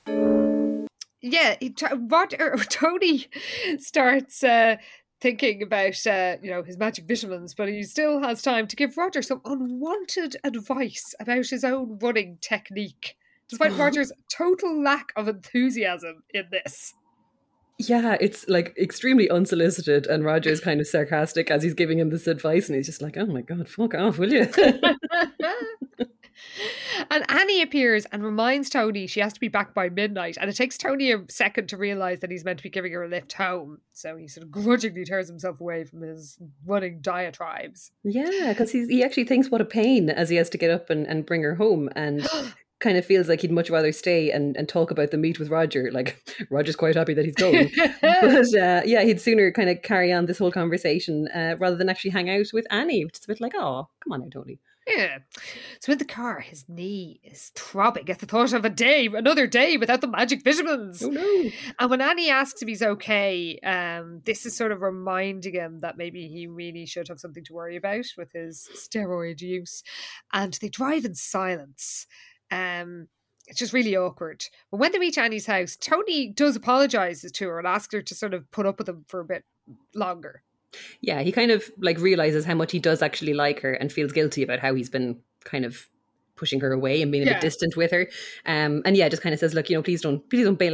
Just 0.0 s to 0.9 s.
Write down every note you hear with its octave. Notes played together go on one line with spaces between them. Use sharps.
A3 D4 G#4 A4 C#5 D#5